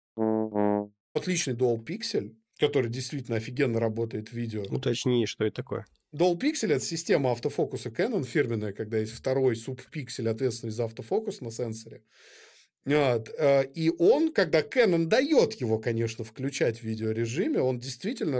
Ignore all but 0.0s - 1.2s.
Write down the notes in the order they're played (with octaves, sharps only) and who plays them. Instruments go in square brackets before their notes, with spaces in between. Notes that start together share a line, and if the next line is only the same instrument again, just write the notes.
[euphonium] A2
G#2